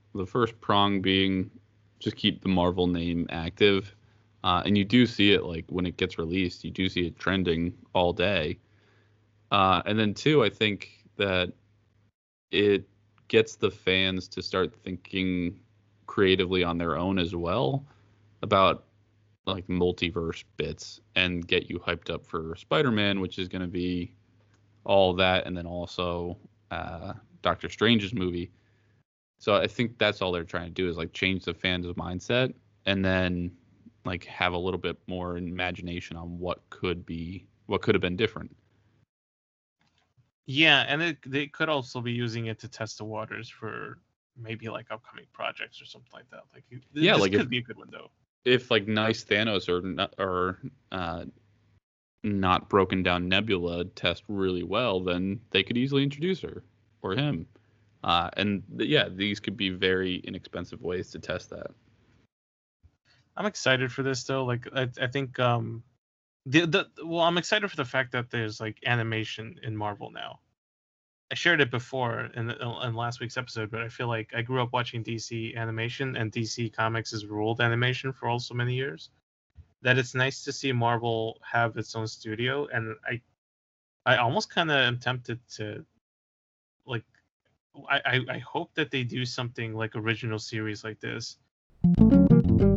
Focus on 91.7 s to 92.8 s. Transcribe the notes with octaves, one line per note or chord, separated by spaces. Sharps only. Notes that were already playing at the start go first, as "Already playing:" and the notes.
F3
A1 A3
D2 F#3 A#3 C#4
C3 E3 F#3 A#3
F2 A2
G#1 C#3 G3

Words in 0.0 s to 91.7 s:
The first prong being just keep the Marvel name active. Uh, and you do see it like when it gets released, you do see it trending all day. Uh, and then two, I think that it gets the fans to start thinking creatively on their own as well about like multiverse bits and get you hyped up for Spider-Man, which is going to be all that, and then also uh, Doctor Strange's movie. So I think that's all they're trying to do is like change the fans' mindset, and then like have a little bit more imagination on what could be, what could have been different. Yeah, and it, they could also be using it to test the waters for maybe like upcoming projects or something like that. Like it- Yeah, this like could if- be a good window. If like nice Thanos or not, or uh, not broken down Nebula test really well, then they could easily introduce her or him. Uh, and th- yeah, these could be very inexpensive ways to test that. I'm excited for this though. Like I, I think um the, the well I'm excited for the fact that there's like animation in Marvel now. I shared it before in, the, in last week's episode, but I feel like I grew up watching DC animation and DC Comics has ruled animation for all so many years. That it's nice to see Marvel have its own studio, and I, I almost kind of am tempted to, like, I, I hope that they do something like original series like this